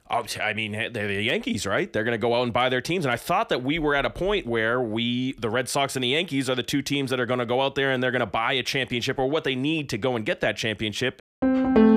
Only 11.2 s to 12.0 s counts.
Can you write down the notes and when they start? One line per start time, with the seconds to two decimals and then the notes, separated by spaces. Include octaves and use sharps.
11.42 C4
11.65 C4
11.76 A3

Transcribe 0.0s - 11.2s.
Oh, I mean, they're the Yankees, right? They're going to go out and buy their teams. And I thought that we were at a point where we, the Red Sox and the Yankees, are the two teams that are going to go out there and they're going to buy a championship or what they need to go and get that championship.